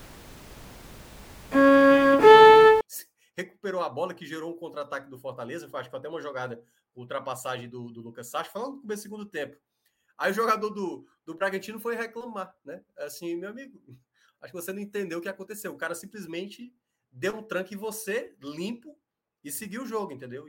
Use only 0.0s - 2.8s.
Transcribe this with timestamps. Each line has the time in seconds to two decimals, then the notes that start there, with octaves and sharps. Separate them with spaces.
1.54 C#4
2.21 A4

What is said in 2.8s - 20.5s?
recuperou a bola, que gerou um contra-ataque do Fortaleza. Acho que foi até uma jogada, ultrapassagem do, do Lucas Sacha, foi logo no começo do segundo tempo. Aí o jogador do, do Bragantino foi reclamar, né? Assim, meu amigo, acho que você não entendeu o que aconteceu. O cara simplesmente deu um tranque em você, limpo, e seguiu o jogo, entendeu?